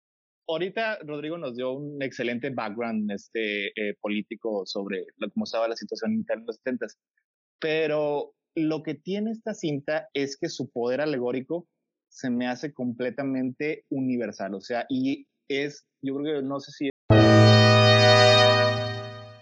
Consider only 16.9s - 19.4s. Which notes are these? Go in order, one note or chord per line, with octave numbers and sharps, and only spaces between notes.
A2 B3 G4 D#5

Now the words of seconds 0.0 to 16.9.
ahorita Rodrigo nos dio un excelente background este, eh, político sobre cómo estaba la situación interna en los 70 pero lo que tiene esta cinta es que su poder alegórico se me hace completamente universal, o sea, y es, yo creo que no sé si